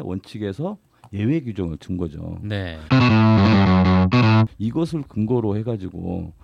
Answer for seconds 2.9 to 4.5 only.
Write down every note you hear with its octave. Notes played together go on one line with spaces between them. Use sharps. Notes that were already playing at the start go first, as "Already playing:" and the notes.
C3
B2
A2
G2
A2
G2
F#2
F#2
B2
A2